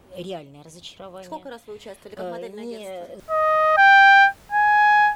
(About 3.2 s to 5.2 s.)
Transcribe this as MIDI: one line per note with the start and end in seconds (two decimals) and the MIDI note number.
3.31 3.77 75
3.78 4.28 79
4.52 5.12 80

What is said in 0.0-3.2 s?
реальное разочарование. Сколько раз вы участвовали как модельное э, агентство?